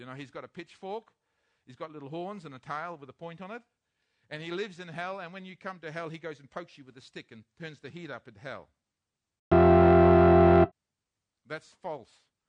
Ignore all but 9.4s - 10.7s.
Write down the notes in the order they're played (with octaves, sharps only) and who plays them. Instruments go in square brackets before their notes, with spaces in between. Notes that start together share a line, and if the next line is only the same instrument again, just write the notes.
[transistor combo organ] F2 F4 G4 E5